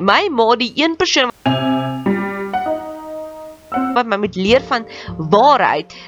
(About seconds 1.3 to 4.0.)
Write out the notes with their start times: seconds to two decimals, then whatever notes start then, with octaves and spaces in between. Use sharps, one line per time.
1.46 C3 G#5 F7
2.06 G3
2.53 F#5
2.66 D#4
3.72 C4 F#5 E6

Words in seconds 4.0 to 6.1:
wat my moet leer van waarheid,